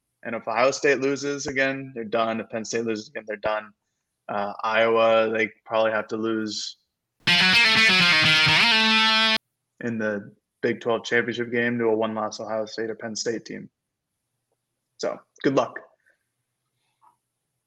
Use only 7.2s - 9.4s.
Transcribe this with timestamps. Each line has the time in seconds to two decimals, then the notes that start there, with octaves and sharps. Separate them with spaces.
7.28 F3
7.41 F#3
7.53 A#3
7.64 A3
7.76 A3
7.88 F#3
8.01 F3
8.12 D#3
8.25 D#3
8.48 D#3
8.63 A#3
8.72 A3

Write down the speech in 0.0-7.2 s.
And if Ohio State loses again, they're done. If Penn State loses again, they're done. Uh, Iowa, they probably have to lose